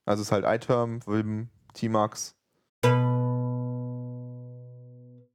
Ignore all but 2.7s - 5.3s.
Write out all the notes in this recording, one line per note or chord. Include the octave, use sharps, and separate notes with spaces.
B2 B4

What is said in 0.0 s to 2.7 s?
Also es ist halt iTerm, Vim, Tmax,